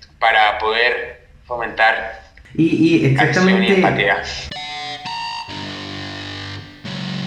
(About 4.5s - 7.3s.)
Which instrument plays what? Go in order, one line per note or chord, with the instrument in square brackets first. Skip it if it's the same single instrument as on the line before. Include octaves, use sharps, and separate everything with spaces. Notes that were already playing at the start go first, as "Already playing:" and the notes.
[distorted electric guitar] D5 F#5
A5 A#5
G2 D3
C#2 F#3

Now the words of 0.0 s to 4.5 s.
para poder fomentar y, y exactamente, empatía.